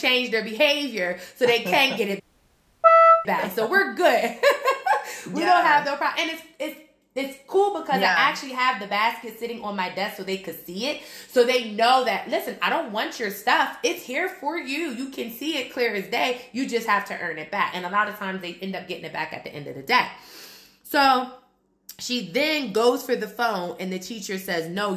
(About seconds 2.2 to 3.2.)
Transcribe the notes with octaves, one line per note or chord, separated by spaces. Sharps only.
E5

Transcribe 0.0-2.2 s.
change their behavior so they can get it